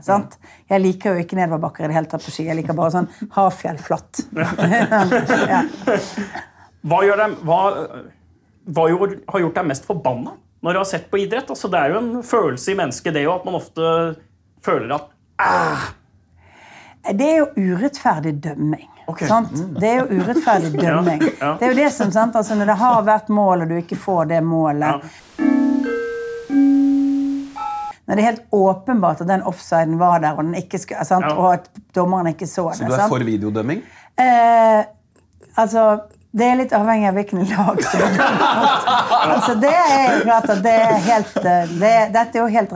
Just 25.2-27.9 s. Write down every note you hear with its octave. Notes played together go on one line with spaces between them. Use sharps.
B3 C#4 D#4
A#4 G6
C#4
G#5 A5 E6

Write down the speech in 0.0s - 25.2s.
sant? Jeg liker jo ikke nedoverbakker i det hele tatt på ski. Jeg liker bare sånn havfjell flatt. ja. Hva, gjør dem, hva, hva gjør, har gjort deg mest forbanna? når du har sett på idrett. Altså, det er jo en følelse i mennesket, det jo, at man ofte føler at ah, Det er jo urettferdig dømming. Okay. Sant? Det er jo urettferdig dømming. ja. Det er jo det som, sant? Altså, Når det har vært mål, og du ikke får det målet